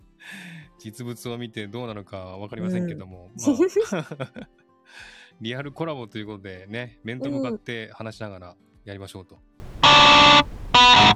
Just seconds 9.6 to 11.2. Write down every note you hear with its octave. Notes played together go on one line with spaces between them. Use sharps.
C#3 D4
B3
C2 G#2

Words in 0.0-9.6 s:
実物を見てどうなのかわかりませんけども、まあ、リアルコラボということでね、面と向かって話しながらやりましょうと。